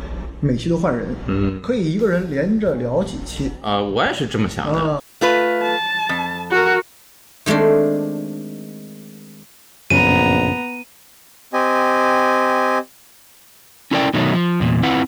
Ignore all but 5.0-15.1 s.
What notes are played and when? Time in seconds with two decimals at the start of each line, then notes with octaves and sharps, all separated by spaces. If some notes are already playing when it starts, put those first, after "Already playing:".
5.21 A3 F4 B4
5.63 A5
6.09 F2
6.51 F#4 A#4
7.46 D#3 G#3 A3 C4 D4
9.90 A#1 F#2 C#3 B3 C#4 A#5 D#7
11.53 C4 G4 D#5 G#5
13.91 C#4 E4 A4 A#4 D5 G5
14.14 B2 D#3 F#3 A3 D#4
14.34 F3
14.60 E2 A#2
14.83 C4 E4 F4 B4 F#5